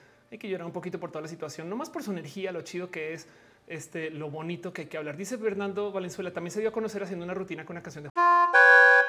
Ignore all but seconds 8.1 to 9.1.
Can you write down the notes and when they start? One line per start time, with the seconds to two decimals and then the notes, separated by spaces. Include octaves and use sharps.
8.17 F4
8.54 B4 C#5 G5